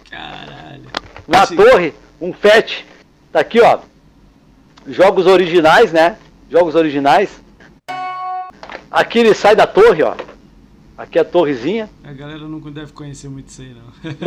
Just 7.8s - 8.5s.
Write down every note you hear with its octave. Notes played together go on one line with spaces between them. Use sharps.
F#4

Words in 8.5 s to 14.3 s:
Aqui ele sai da torre, ó. Aqui é a torrezinha. A galera não deve conhecer muito isso aí, não.